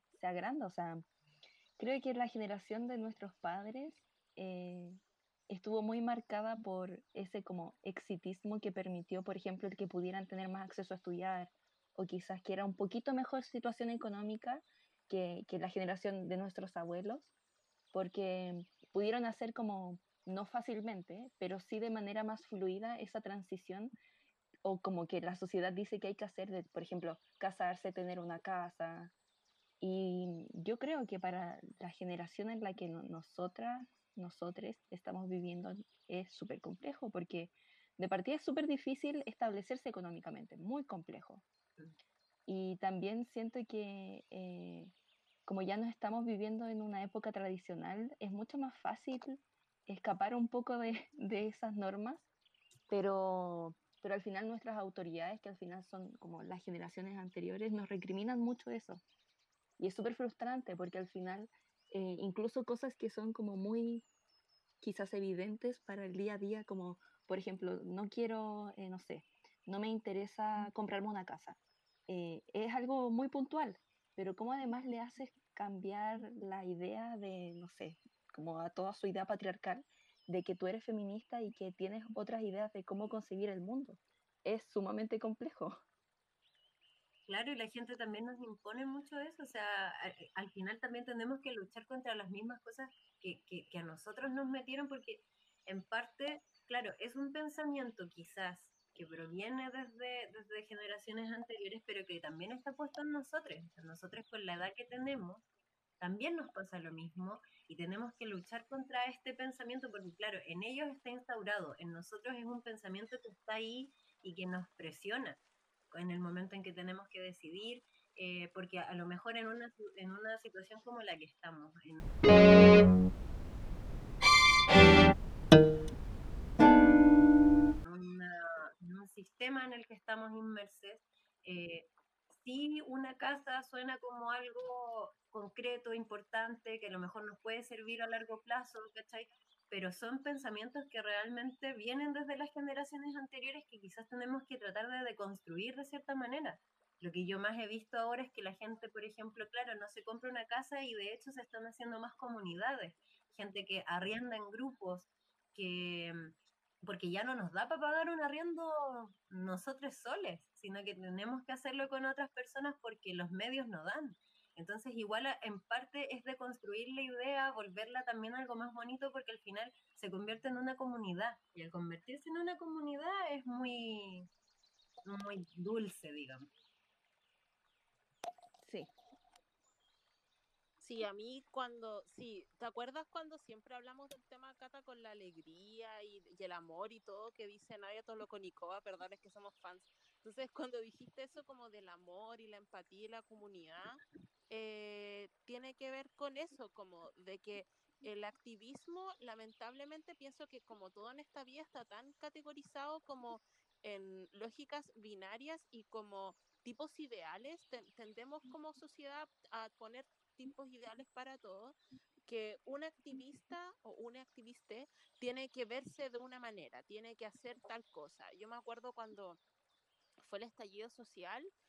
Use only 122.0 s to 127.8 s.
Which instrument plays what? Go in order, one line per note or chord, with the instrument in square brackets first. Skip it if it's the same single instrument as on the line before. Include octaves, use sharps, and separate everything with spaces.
[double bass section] F#2 [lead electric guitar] G#4 D#5
[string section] C6 D6 C7
E2 F#3 G3 D4 G4
[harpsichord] D#3
[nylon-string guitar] A#3 B3 D4 D#4 G#4 D5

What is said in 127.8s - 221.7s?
un sistema en el que estamos inmersos, eh, si una casa suena como algo concreto, importante, que a lo mejor nos puede servir a largo plazo, ¿cachai? Pero son pensamientos que realmente vienen desde las generaciones anteriores que quizás tenemos que tratar de deconstruir de cierta manera. Lo que yo más he visto ahora es que la gente, por ejemplo, claro, no se compra una casa y de hecho se están haciendo más comunidades, gente que arrienda en grupos, que porque ya no nos da para pagar un arriendo nosotros soles, sino que tenemos que hacerlo con otras personas porque los medios no dan. Entonces, igual en parte es de construir la idea, volverla también algo más bonito, porque al final se convierte en una comunidad. Y al convertirse en una comunidad es muy, muy dulce, digamos. Sí. Sí, a mí cuando, sí, ¿te acuerdas cuando siempre hablamos del tema Cata con la alegría y, el amor y todo que dice Nadia Toloconicova, perdón, es que somos fans. Entonces, cuando dijiste eso como del amor y la empatía y la comunidad, eh, tiene que ver con eso, como de que el activismo, lamentablemente, pienso que como todo en esta vida está tan categorizado como en lógicas binarias y como tipos ideales, tendemos como sociedad a poner tipos ideales para todos, que un activista o un activiste tiene que verse de una manera, tiene que hacer tal cosa. Yo me acuerdo cuando fue el estallido social,